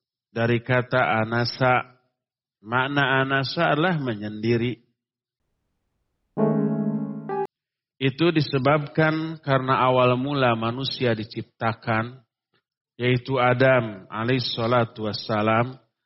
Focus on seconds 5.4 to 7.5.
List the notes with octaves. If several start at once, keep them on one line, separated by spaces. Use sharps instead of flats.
D#3 G#3 A3 C#4
G4 G#5